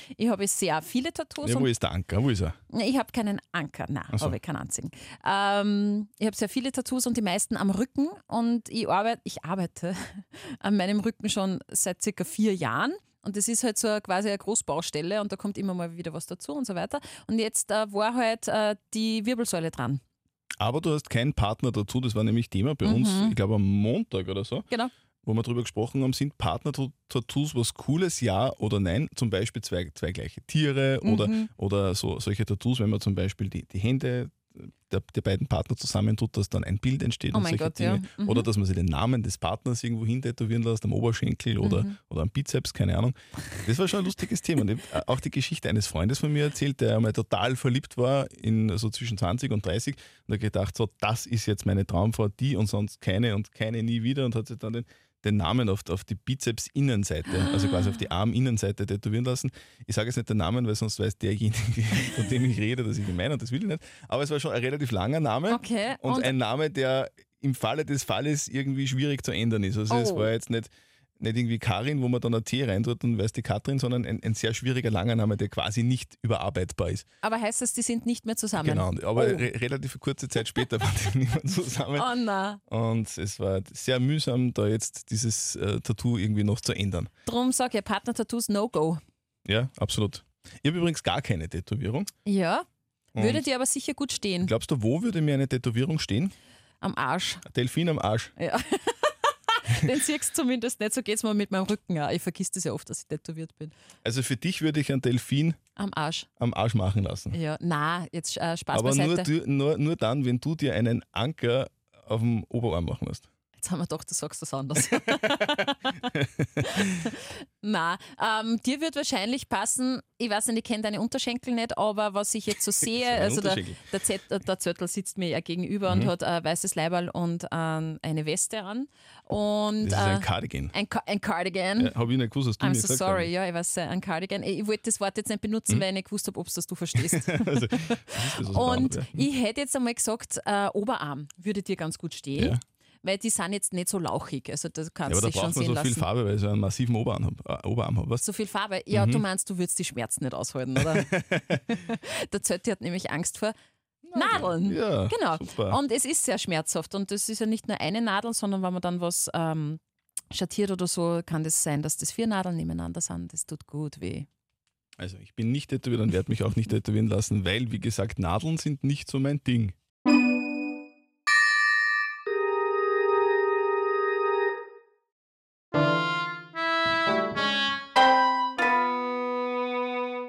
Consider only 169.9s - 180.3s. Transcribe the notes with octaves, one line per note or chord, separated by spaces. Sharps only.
B3 D4 D#7
D6 A6 A#6 D7
G4 G#4 A#4 A#5 D#6
D3 E3 D4 F4
E4
G3 A3 F#4
G#3 C#4 D4
C4 C5 G5 B5
B3 F4 B4